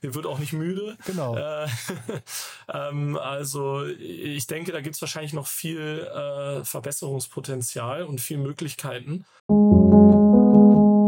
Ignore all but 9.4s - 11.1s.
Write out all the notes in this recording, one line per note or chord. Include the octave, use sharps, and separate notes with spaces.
G#3
F#2
G#3
G#3
B3
G#3
G#3